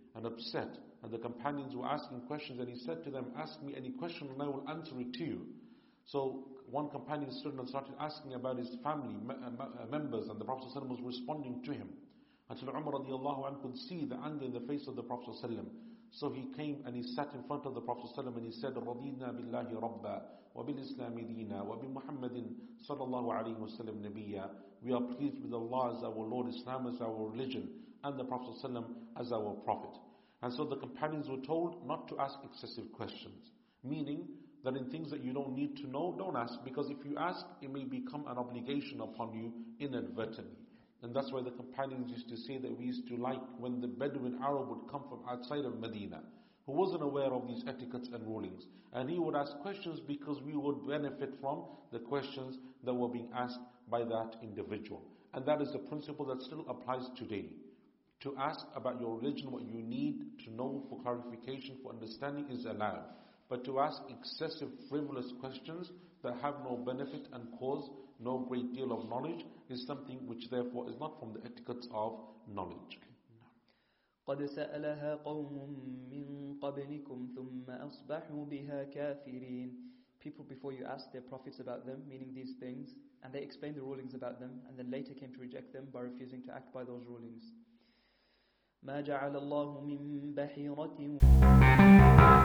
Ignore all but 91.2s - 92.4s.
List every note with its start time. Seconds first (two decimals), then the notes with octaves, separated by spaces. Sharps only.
91.22 C2
91.42 C2
91.61 C3
91.79 G3
91.98 C2
92.17 C2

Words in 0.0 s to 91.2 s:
and upset. And the companions were asking questions and he said to them, ask me any question and I will answer it to you. So one companion stood and started asking about his family uh, members and the Prophet ﷺ was responding to him. Until Umar radiallahu anh could see the anger in the face of the Prophet ﷺ. So he came and he sat in front of the Prophet ﷺ and he said, رَضِينَا بِاللَّهِ رَبًّا وَبِالْإِسْلَامِ دِينًا وَبِمُحَمَّدٍ صلى الله عليه وسلم نبيا We are pleased with Allah as our Lord, Islam as our religion, and the Prophet ﷺ as our Prophet. And so the companions were told not to ask excessive questions. Meaning that in things that you don't need to know, don't ask. Because if you ask, it may become an obligation upon you inadvertently. And that's why the companions used to say that we used to like when the Bedouin Arab would come from outside of Medina, who wasn't aware of these etiquettes and rulings. And he would ask questions because we would benefit from the questions that were being asked by that individual. And that is a principle that still applies today. To ask about your religion, what you need to know for clarification, for understanding is allowed But to ask excessive, frivolous questions that have no benefit and cause no great deal of knowledge is something which therefore is not from the etiquettes of knowledge. قد سألها قوم من قبلكم ثم أصبحوا بها كافرين People before you asked their prophets about them, meaning these things, and they explained the rulings about them, and then later came to reject them by refusing to act by those rulings. ما جعل الله من بحيرة